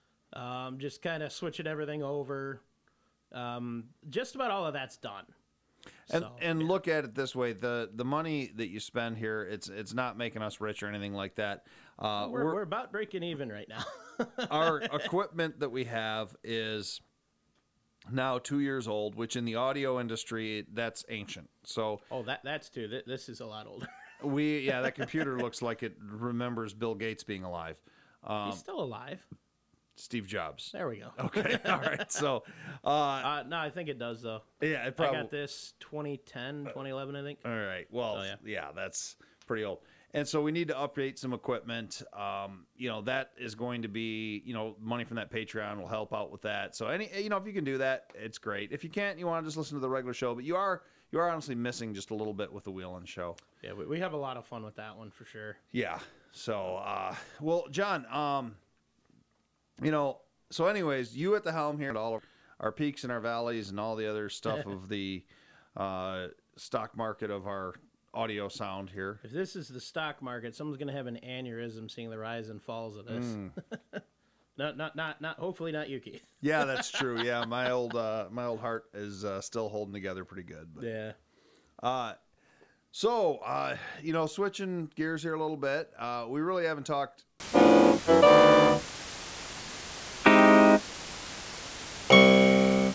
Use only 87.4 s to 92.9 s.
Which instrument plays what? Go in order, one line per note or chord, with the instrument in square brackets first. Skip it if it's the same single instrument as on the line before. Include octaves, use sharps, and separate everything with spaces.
[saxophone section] E2 A2 F3 B3 C#4 D4
F#2 E3
D2 D#3 B3 D4 D5
[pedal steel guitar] G#3 C4 D#4 E4 G4
[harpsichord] C2 C#6